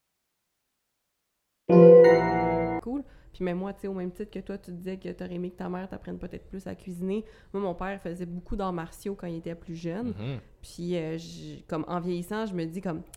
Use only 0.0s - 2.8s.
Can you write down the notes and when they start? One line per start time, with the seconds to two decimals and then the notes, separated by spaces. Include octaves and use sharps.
1.70 F3 F4 G4 B4
2.04 A#1 E3 F#5 A#5 C7